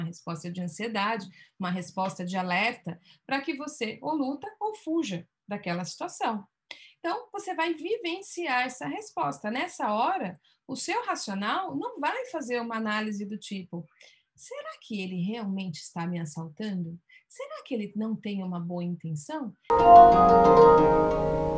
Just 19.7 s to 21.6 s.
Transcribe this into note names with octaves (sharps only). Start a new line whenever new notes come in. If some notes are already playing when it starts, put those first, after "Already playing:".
Already playing: G#2 G#4 A#4 C5
C4 F4
F#4
F#3 G#4
A#4
D#3 C5
G#4 A#4
D#3
C#4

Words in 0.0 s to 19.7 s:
resposta de ansiedade, uma resposta de alerta, para que você ou luta ou fuja daquela situação. Então, você vai vivenciar essa resposta. Nessa hora, o seu racional não vai fazer uma análise do tipo: será que ele realmente está me assaltando? Será que ele não tem uma boa intenção?